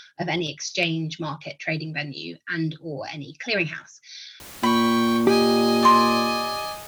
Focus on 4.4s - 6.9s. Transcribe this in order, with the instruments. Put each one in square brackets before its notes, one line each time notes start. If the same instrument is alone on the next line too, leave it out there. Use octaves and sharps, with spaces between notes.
[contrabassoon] A#2 [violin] G5 C#6 [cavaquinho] B5
[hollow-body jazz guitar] G4 [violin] D#5 G#5
[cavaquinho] D5 C6